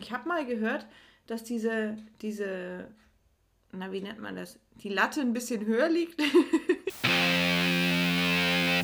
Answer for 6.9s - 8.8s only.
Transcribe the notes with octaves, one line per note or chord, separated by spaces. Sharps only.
B1 F2